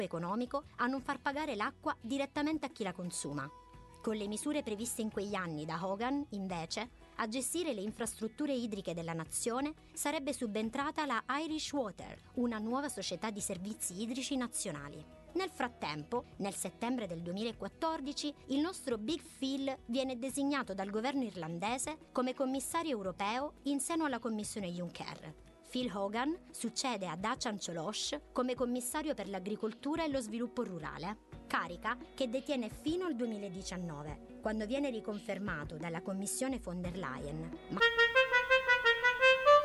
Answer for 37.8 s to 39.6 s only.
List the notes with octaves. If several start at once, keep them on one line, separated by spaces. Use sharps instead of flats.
A#4
A#4
C5
B4
C5
B4
A#4
B4
C5
D5